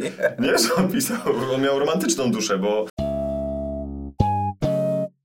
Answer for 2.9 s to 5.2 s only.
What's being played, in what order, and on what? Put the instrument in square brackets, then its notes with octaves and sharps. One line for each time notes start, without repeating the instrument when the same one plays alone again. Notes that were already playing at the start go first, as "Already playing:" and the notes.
[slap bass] C#2 [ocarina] E5
[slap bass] G2 [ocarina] G#5
[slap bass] C#3 F#3 A3 [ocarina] D#5